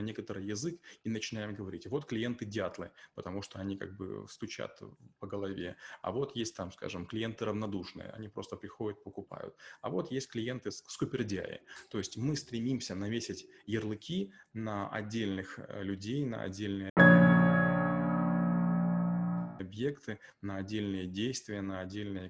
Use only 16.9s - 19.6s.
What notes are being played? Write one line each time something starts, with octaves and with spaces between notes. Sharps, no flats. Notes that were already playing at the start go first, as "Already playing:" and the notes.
A#1 C#3 C#5 G#6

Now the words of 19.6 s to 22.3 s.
объекты, на отдельные действия, на отдельные